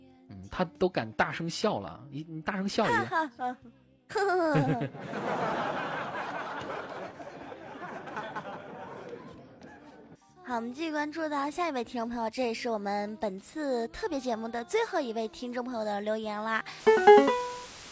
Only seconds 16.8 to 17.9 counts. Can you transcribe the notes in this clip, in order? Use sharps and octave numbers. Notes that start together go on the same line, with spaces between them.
A4
F#4
G#4
C#4
B4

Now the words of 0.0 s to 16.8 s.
嗯，他都敢大声笑了，你你大声笑一个。好，我们继续关注到下一位听众朋友，这也是我们本次特别节目的最后一位听众朋友的留言啦。